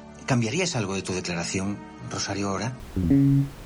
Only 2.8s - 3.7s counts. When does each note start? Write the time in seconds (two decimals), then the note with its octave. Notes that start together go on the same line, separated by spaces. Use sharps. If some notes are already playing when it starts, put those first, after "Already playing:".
2.97 F#2
3.03 E2
3.10 C#3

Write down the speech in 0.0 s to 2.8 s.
¿Cambiarías algo de tu declaración, Rosario, ahora?